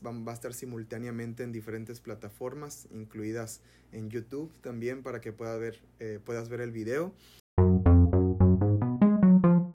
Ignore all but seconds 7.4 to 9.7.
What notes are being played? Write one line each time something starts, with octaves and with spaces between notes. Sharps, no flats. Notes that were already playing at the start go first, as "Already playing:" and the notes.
F#2
F2
F#2
F#2
G#2
B2
G#3
F#3
F3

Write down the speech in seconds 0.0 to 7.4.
Va, va, a estar simultáneamente en diferentes plataformas, incluidas en YouTube también, para que pueda ver, eh, puedas ver el video.